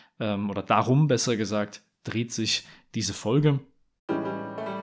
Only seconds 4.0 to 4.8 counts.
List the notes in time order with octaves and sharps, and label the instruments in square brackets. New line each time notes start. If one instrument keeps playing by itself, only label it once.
[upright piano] A2 E3 G#3 C#4 [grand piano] G3
[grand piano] G3
A3
G3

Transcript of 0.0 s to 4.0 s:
ähm, oder darum besser gesagt, dreht sich diese Folge.